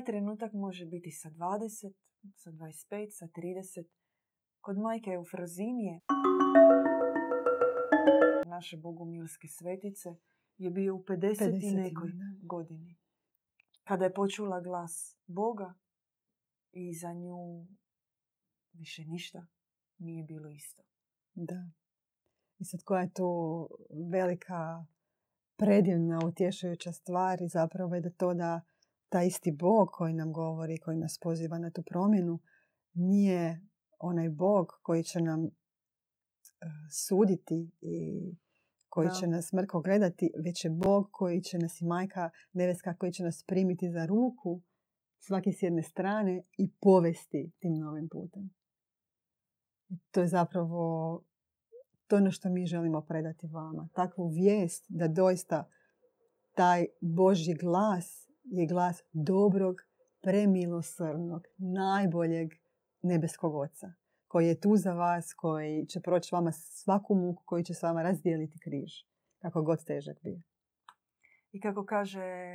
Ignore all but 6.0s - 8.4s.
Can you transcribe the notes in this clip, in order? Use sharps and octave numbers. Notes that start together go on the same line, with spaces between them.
C#4 C#6
F#4 D#6
C#4 C#6
C#4 E5
B4
E4
B4
E4
B4
B4
B4
B4
D#4 D#5
D#4 C#5
B4 D#5